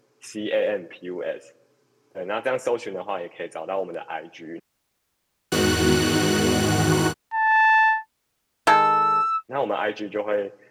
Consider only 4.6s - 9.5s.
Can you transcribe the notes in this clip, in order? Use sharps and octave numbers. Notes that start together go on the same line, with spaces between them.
E2 G#2 D#3 F#4 F#6
A5
D#3 G#3 A4 E6